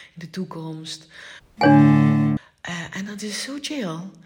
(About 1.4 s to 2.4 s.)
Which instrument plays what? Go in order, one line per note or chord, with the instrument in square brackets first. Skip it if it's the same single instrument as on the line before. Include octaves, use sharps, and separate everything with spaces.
[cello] A2 D3 [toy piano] D4 C#5 G#5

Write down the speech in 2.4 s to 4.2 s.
Uh, en dat is zo chill.